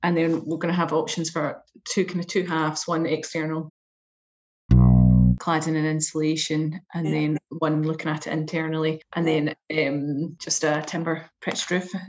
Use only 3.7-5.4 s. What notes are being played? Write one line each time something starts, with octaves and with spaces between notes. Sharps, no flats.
B1